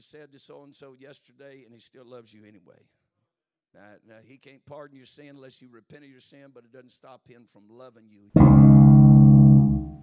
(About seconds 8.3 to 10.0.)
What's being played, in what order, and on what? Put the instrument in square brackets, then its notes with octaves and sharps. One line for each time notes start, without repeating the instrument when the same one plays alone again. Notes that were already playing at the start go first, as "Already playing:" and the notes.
[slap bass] C#2 D#3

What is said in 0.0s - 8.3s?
said to so and so yesterday, and He still loves you anyway. Now, now, He can't pardon your sin unless you repent of your sin, but it doesn't stop Him from loving you.